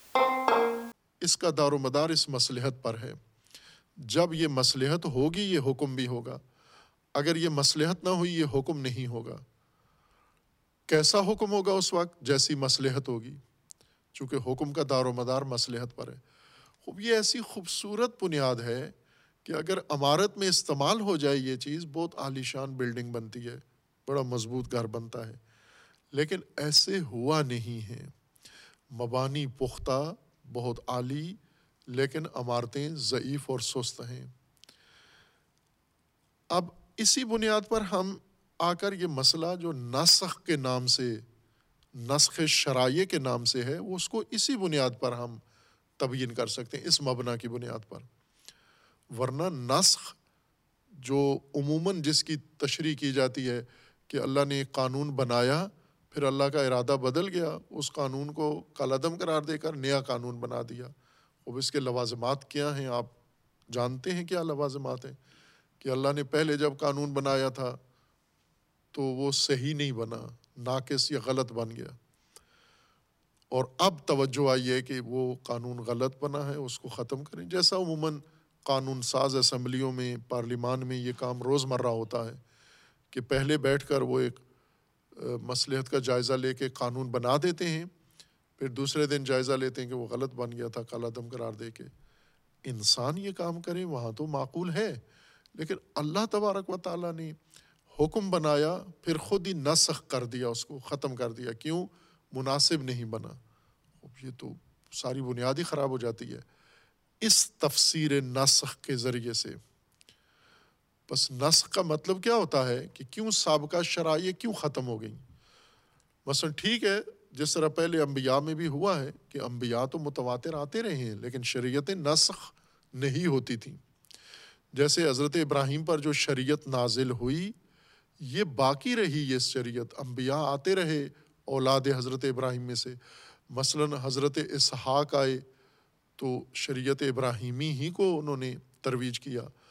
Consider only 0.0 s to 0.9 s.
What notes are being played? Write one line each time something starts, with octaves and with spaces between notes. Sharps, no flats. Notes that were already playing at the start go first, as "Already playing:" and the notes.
C4
A#3